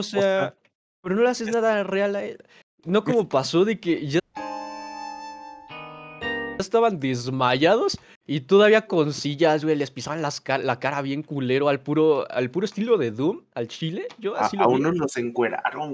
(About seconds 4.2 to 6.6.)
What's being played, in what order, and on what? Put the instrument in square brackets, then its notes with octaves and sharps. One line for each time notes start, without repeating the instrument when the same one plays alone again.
[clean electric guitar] G#3 [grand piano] D4 D#4 C5 [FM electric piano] G#5 [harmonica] A5
[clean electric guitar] D3 D#3 B3
[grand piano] C#2 B3 [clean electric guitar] D4 G4 A#5 [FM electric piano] A#4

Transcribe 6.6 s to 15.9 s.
estaban desmayados y todavía con sillas, güey, les pisaban las ca- la cara bien culero al puro, al puro estilo de Doom, al chile. Yo A, así a lo unos los encueraron,